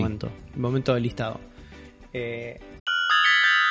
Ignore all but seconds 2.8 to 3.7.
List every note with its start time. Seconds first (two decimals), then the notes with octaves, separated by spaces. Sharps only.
2.87 F6 F#6 F#7
3.10 D#6 E6 G#6 A6 F#7
3.24 G#6 A6 B6 C#7 G7
3.44 G6 A6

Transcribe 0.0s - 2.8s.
momento. El momento del listado. Eh,